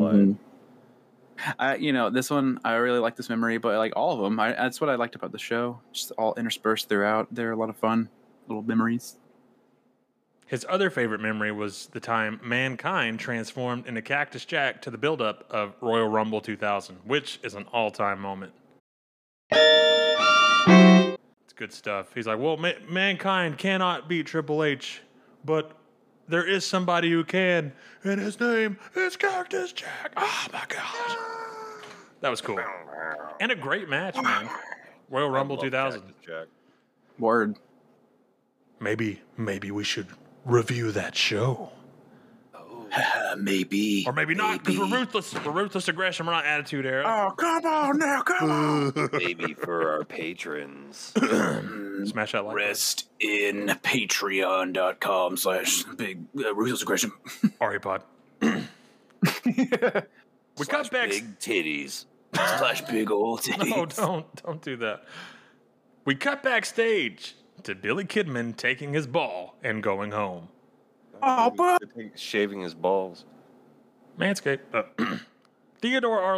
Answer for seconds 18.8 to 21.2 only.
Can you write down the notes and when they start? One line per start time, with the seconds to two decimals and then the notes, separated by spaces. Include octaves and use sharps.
19.52 A#4 D#5 A6
20.17 D6 F6
20.67 F#3 E4 F#4 G4 C5